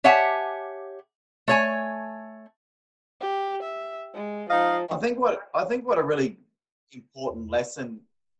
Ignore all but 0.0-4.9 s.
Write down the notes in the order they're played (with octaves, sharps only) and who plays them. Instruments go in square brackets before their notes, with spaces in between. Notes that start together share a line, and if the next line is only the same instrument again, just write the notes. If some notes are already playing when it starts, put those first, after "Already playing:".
[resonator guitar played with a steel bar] G4 C#5 E5 F#5 G#5 A5
A3 C#5 G#5
[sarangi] G4
E5
G#3
[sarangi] F3 [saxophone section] D#4 D#5 F5